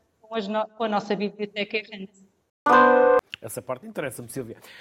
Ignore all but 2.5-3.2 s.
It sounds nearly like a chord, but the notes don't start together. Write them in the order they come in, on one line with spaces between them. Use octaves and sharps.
D4 B3 C5